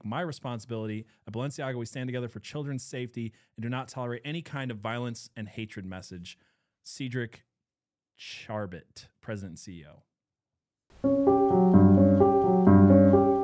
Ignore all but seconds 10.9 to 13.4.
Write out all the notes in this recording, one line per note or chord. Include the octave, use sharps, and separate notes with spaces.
C#4
G4
F#3
G2
C#4
G4
F#3
G2
C#4
G4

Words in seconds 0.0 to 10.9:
my responsibility. At Balenciaga, we stand together for children's safety and do not tolerate any kind of violence and hatred message. Cedric Charbit, President and CEO.